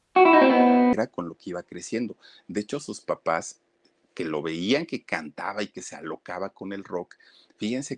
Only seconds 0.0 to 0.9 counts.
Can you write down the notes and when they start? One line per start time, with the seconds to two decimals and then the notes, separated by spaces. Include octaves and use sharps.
0.16 F#4
0.25 E4
0.33 D#4
0.41 C4
0.50 B3